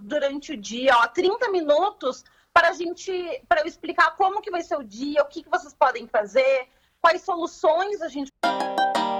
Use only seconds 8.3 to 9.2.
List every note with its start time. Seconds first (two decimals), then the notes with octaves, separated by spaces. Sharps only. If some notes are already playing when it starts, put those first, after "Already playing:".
8.43 D#3 G3 C4 F5
8.60 G#5
8.78 G5
8.95 D#3 G3 A#3 D#5